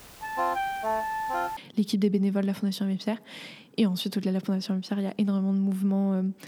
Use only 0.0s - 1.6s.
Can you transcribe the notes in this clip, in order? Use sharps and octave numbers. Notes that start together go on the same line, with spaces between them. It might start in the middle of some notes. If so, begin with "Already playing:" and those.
A5
C4 F4
G5
A3 A5
C4 F4